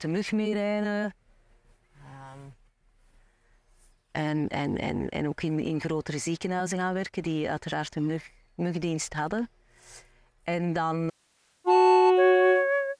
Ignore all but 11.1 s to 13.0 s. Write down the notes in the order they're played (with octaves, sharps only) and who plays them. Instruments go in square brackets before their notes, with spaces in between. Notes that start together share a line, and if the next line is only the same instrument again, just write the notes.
[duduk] F#4 [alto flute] A5
[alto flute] C#5